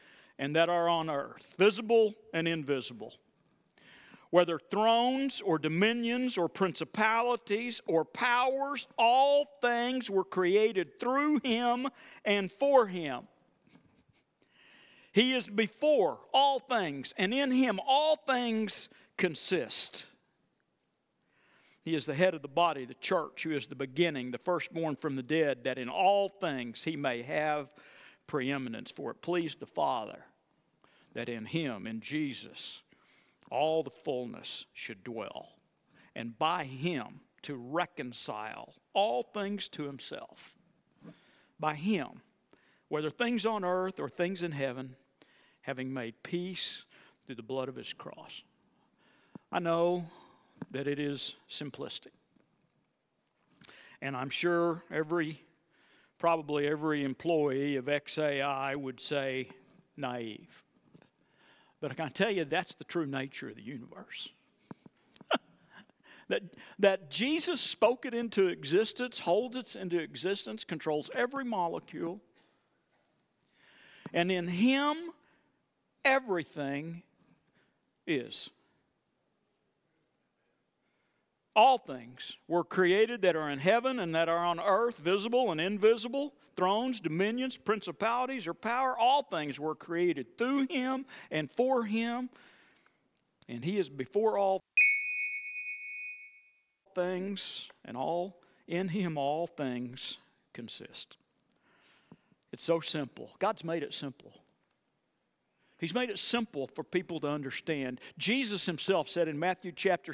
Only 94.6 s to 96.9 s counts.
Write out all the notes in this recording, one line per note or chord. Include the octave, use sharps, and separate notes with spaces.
C#7 D#7